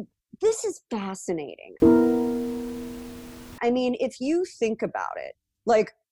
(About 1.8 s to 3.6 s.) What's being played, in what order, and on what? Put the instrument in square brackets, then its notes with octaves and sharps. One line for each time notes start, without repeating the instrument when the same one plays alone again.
[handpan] B3 A#4 [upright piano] E4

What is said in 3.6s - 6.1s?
I mean, if you think about it, like